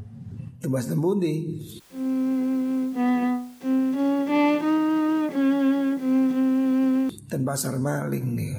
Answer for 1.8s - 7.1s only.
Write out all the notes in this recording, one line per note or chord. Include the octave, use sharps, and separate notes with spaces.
C4
B3
C4
C#4
D4
D#4
C#4
C4
C4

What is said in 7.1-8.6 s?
dan pasar maling nih.